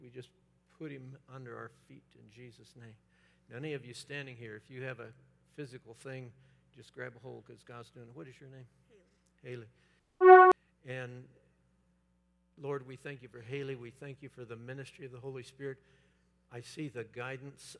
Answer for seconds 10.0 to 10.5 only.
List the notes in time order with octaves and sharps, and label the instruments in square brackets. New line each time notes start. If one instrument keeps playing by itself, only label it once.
[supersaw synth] F#4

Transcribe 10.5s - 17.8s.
And Lord, we thank you for Haley. We thank you for the ministry of the Holy Spirit. I see the guidance.